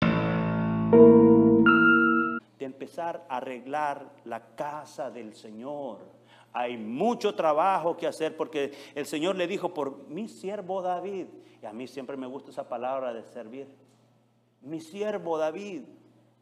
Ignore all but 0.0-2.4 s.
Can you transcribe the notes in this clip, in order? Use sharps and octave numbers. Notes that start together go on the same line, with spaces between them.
A1
A#3 E4 A#4
E6 F6